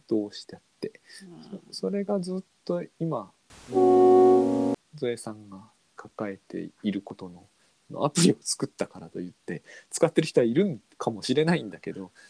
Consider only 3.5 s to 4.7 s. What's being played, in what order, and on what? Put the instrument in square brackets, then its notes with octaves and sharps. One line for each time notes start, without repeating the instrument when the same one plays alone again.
[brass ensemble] B2 A#3 C#4 F#4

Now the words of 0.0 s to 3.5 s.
どうしてって。そそれがずっと今